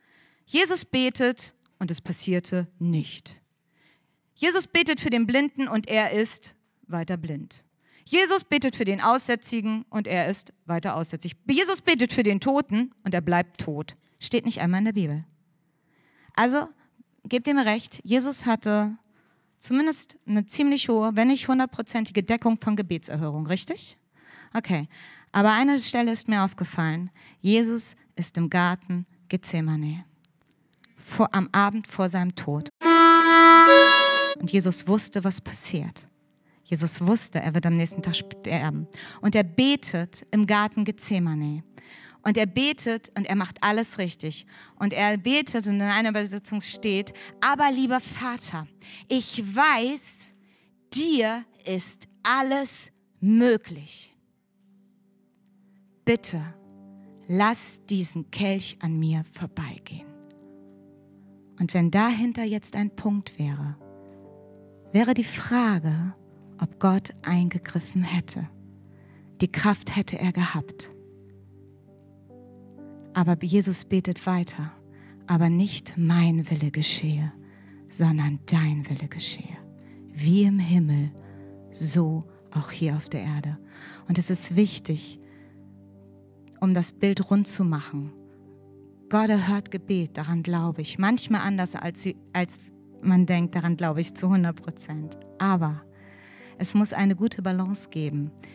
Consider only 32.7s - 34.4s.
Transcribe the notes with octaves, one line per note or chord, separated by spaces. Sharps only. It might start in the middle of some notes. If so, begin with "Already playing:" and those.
E4
E4
C#5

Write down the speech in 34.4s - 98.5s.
Und Jesus wusste, was passiert. Jesus wusste, er wird am nächsten Tag sterben. Und er betet im Garten Gethsemane. Und er betet und er macht alles richtig. Und er betet und in einer Übersetzung steht, aber lieber Vater, ich weiß, dir ist alles möglich. Bitte, lass diesen Kelch an mir vorbeigehen. Und wenn dahinter jetzt ein Punkt wäre, wäre die Frage, ob Gott eingegriffen hätte. Die Kraft hätte er gehabt. Aber Jesus betet weiter, aber nicht mein Wille geschehe, sondern dein Wille geschehe. Wie im Himmel, so auch hier auf der Erde. Und es ist wichtig, um das Bild rund zu machen. Gott erhört Gebet, daran glaube ich. Manchmal anders, als, als man denkt, daran glaube ich zu 100 Prozent. Aber es muss eine gute Balance geben